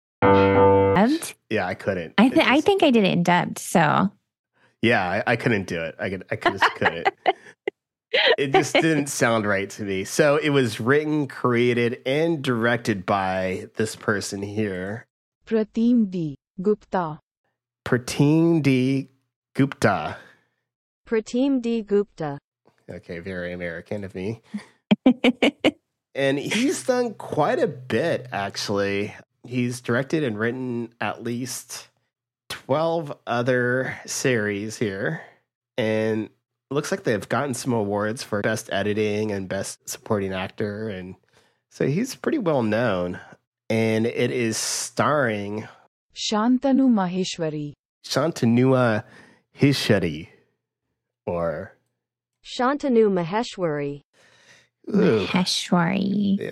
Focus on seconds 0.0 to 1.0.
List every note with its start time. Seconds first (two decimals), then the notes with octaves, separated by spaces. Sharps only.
0.22 G2
0.55 G2